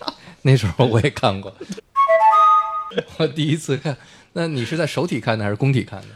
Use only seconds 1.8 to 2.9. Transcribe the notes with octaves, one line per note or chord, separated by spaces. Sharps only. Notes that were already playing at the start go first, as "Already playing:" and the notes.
C#6
E5
A5
D#6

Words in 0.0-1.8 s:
那时候我也看过，